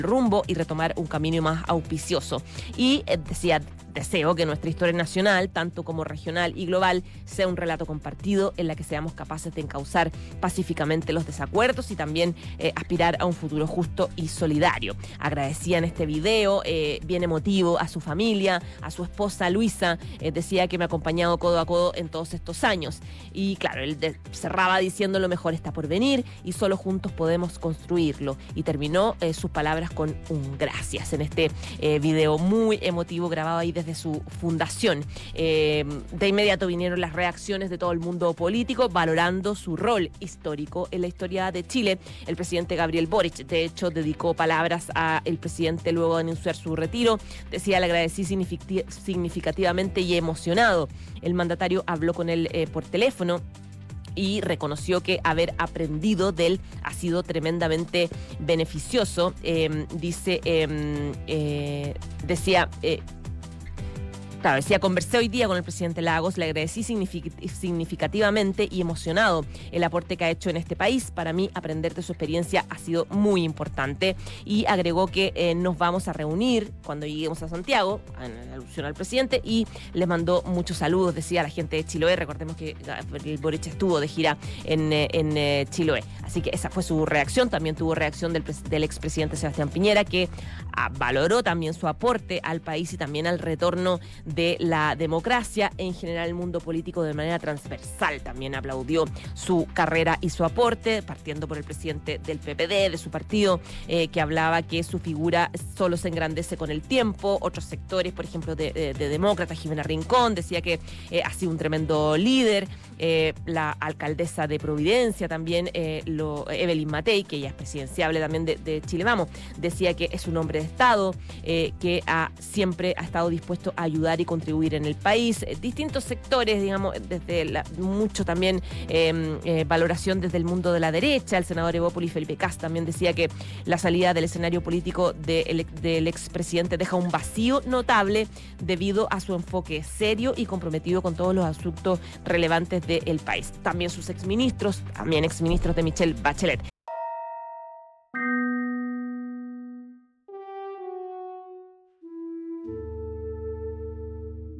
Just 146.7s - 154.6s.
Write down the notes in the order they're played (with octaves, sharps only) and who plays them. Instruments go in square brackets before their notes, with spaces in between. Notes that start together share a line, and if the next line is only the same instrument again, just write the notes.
[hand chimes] E5 F5 A#5
[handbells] B3 D#6 G6 A#6 C7
[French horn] G4
F#4
[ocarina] E4
[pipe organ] D#2 G#2 [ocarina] A4